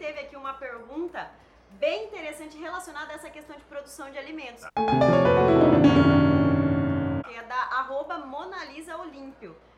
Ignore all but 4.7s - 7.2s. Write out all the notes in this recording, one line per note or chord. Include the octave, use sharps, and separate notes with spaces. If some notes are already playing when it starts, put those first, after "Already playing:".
A3 G#5
G#5
C3
D5
F3 C#5
F2 B4
F#4
A3
E4
C3 D#4
D#4
G#1 D4
C#4
F#2
C#4
D#3 D4